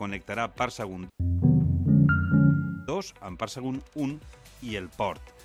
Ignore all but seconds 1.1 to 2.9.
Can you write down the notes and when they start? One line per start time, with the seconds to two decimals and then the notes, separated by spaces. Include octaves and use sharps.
1.20 F2
1.42 C3 D#3 F#3 B3
1.64 F2
1.86 D3 F3 G#3 C#4
2.09 F2 F6
2.31 D3 F3 G#3 C#4
2.53 G2